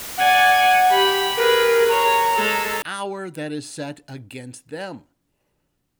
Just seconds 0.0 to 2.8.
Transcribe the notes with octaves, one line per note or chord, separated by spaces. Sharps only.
D5 F#5 G#5
G4 B5
G#4 A#4 B4
C#5 A#5
G#3 A4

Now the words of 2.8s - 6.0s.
hour that is set against them.